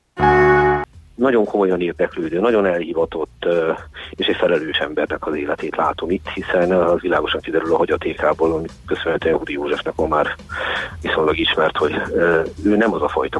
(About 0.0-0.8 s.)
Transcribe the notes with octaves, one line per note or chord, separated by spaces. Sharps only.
D2 F#4 G#5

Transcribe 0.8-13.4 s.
nagyon komolyan érdeklődő, nagyon elhivatott és egy felelős embernek az életét látom itt, hiszen az világosan kiderül a hagyatékából, amit köszönhetően Hudi Józsefnek van már viszonylag ismert, hogy ő nem az a fajta